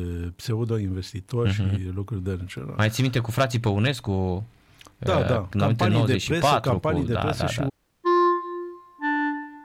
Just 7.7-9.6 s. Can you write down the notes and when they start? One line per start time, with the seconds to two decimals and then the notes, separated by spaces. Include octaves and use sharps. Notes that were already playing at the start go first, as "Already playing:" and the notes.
8.05 F4
9.01 D4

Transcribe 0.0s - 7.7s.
pseudo-investitori uh-huh. și mhm. lucruri de genul. Mai ții minte cu frații Păunescu? Da, uh, da, campanii 94, de presă, campanii cu, de presă da, da, și da,